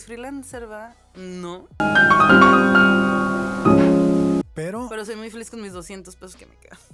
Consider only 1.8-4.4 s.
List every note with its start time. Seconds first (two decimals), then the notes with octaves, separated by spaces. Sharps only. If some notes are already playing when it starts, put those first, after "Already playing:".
Already playing: D#3 G#3 D#4 G#5 F6
1.95 G6
2.10 C#6
2.20 D#6
2.29 G3 C4 F4 F6
2.41 C#6
2.53 D#6
2.75 F6
3.65 F3 G#3 C#4 D#6